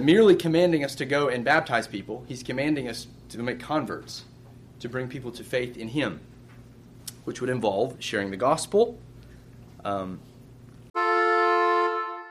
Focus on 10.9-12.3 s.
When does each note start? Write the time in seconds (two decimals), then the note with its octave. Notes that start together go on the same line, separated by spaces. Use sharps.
10.96 F4 A4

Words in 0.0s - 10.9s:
merely commanding us to go and baptize people, he's commanding us to make converts, to bring people to faith in him, which would involve sharing the gospel, um,